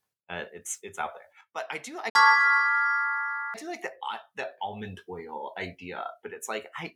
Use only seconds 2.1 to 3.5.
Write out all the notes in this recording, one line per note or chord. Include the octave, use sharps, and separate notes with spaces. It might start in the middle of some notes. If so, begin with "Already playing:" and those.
A5 C#6 D6 F6 G#6 B6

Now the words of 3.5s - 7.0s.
do like the uh, the almond oil idea, but it's like I